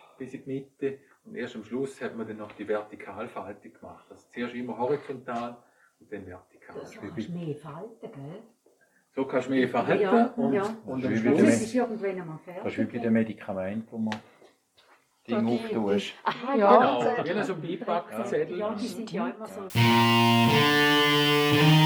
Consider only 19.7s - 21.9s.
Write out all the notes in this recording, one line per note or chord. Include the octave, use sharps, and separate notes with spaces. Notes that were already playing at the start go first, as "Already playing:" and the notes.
A#2
D3
D3
D#3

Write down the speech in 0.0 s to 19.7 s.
bis in die Mitte und erst am Schluss hat man dann noch die Vertikalfaltung gemacht. Also zuerst immer horizontal und dann vertikal. Das kannst du mehr falten, gell? So kannst du mehr verhalten Ja, und, ja. und Das am ist es irgendwann einmal Das ist wie bei fertig. den Medikamenten, wo man Ding auftust. Aha, Genau, ja. genau so Beipackzettel. Ja, die sind ja immer so.